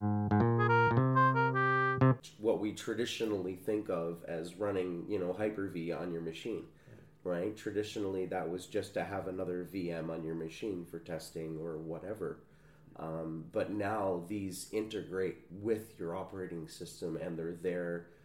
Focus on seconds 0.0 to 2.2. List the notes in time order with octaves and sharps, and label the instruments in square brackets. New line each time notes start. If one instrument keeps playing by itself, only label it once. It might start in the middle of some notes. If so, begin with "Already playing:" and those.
Already playing: [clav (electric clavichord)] G#2
G#2
A#2
[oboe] G#4
A#4
[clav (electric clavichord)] A#2
C3
[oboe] C5
A#4
G4
[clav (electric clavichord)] C3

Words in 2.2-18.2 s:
what we traditionally think of as running, you know, Hyper-V on your machine. Right? Traditionally, that was just to have another VM on your machine for testing or whatever. Um, but now these integrate with your operating system and they're there